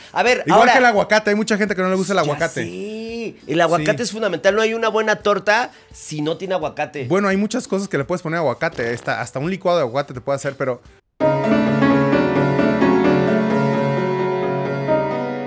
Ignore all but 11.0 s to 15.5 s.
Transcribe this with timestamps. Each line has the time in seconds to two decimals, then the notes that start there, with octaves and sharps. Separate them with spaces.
11.20 C#3 D#4
11.44 A3
11.51 D4
11.66 C#3
11.82 C#4
11.90 C#3
12.12 F#3 D4
12.35 C#3 D4
12.58 A3 D4
12.81 F#3 C#4
13.04 C#3 D4
13.27 A3
13.50 C#3
13.73 C#3
13.97 F#3
14.19 F#3
14.43 C#3
14.65 C#3
14.88 G3 D#4
15.11 B3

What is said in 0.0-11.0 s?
A ver, Igual ahora... que el aguacate, hay mucha gente que no le gusta el aguacate. sé, El aguacate Sí. es fundamental. No hay una buena torta si no tiene aguacate. Bueno, hay muchas cosas que le puedes poner aguacate. Hasta, hasta un licuado de aguacate te puede hacer, pero